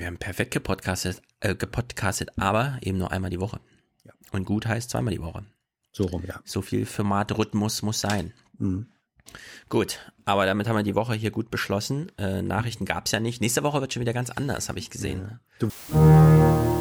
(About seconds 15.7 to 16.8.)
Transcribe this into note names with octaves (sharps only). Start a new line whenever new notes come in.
D#2 A#2 D#3